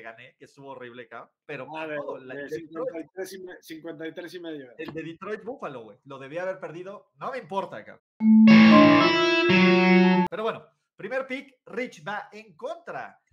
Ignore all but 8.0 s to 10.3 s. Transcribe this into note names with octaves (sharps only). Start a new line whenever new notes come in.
A3
E3 C#5
D4 D#5 C6
E4 F4 E6
F#3 F4
A5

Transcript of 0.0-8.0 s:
gané, que estuvo horrible, cabrón. Pero ah, la, 53, y, medio. El de Detroit Buffalo, güey. Lo debía haber perdido. No me importa, cabrón.